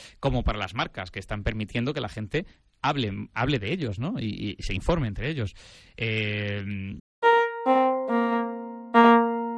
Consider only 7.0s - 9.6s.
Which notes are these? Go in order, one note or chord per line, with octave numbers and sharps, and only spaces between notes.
A#4
C4
A#3
A#3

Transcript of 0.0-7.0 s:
como para las marcas que están permitiendo que la gente hable, hable de ellos, ¿no? Y, se informe entre ellos. Eh,